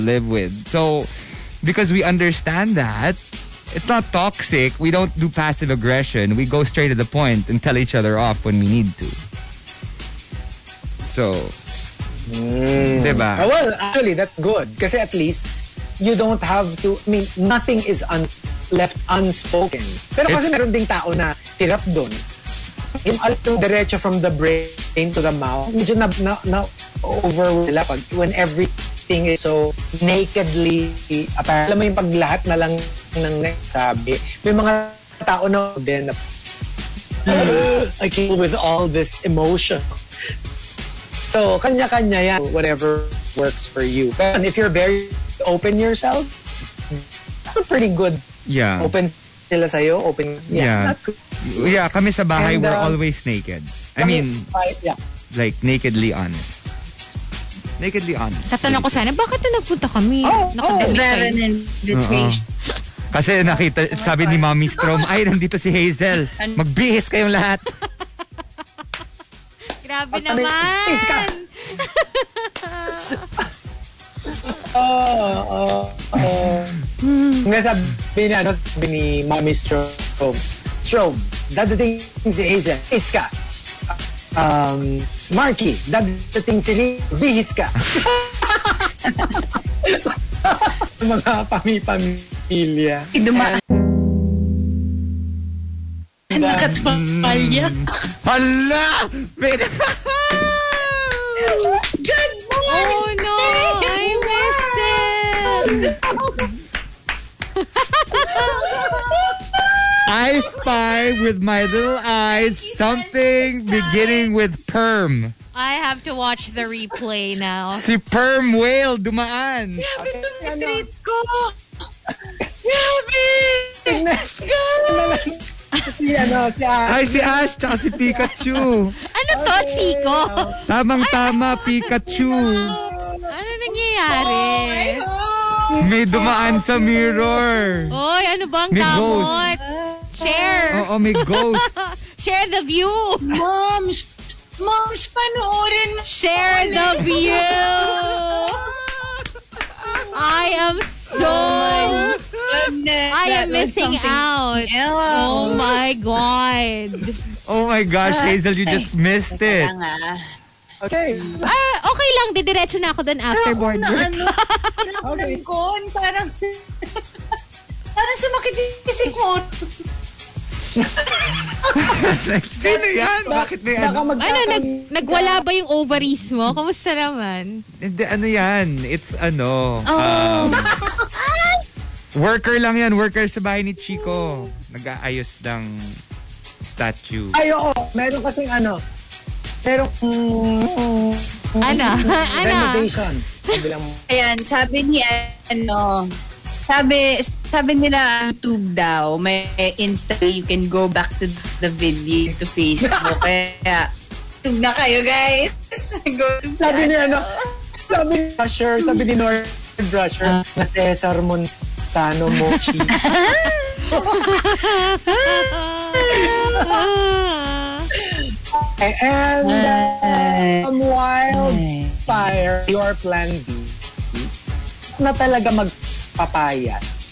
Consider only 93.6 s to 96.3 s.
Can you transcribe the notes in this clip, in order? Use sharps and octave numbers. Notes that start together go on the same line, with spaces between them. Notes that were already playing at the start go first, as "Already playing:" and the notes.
E2 G3 G#3 B3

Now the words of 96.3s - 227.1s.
And, na uh, katwalya. Hala! May- Good Oh no, I missed it. I spy with my little eyes something beginning with perm. I have to watch the replay now. Si perm whale dumaan. treat ko. Grabe. Si ano, si Ash. Ay, si Ash tsaka si Pikachu. Ano to, Chico? Tamang-tama, Pikachu. Ano nangyayari? May dumaan sa mirror. Oy, ano bang May kamot? Share. Oo, may ghost. Share the view. Moms, moms, panoorin mo. Share the view. I am so I am missing out. Oh my god. Oh my gosh, Hazel, you just missed it. Okay. Ah, okay lang, didiretso na ako doon afterboard. Ano? Ano? ko? Parang, parang sumakit yung isip ko. Sino yan? Bakit may Baka ano? ano, nag, nagwala ba yung ovaries mo? Kamusta naman? Hindi, ano yan? It's ano, um, worker lang yan. Worker sa bahay ni Chico. Nag-aayos ng statue. Ay, oo. Meron kasing ano. Meron mm, Ano? ano? renovation. Ayan, sabi ni ano, sabi sabi nila YouTube daw, may Insta you can go back to the video to Facebook. Kaya, tug na kayo guys. go to Sabi ni ano, sabi ni Brusher, sabi ni Nord Brusher, na Cesar Montano Mochi. And um, wildfire, your plan B, na talaga magpapayat,